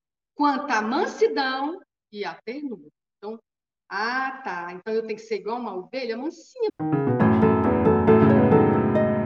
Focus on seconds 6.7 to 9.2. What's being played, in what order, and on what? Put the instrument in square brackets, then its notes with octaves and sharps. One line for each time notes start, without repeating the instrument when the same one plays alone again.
[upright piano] D#3
C#3
B2
[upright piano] F#2 A2 [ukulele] C#5
[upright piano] F#2 [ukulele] A4
[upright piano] E2 [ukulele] E4
[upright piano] F#2 [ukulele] A4
[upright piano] F#2 A2 [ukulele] A4
[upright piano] A2 C#3
[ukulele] C#5
[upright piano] G#3 B3
[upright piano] D#3 F#3 [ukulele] A4
[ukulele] E4
D#5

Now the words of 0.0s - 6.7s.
quanto à mansidão e à ternura. Então, ah, tá, então eu tenho que ser igual uma ovelha, mansinha,